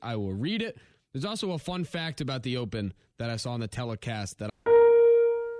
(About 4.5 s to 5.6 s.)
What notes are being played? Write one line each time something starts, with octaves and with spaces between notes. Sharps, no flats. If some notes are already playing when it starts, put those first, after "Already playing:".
A#4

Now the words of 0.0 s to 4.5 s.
I will read it. There's also a fun fact about the Open that I saw in the telecast that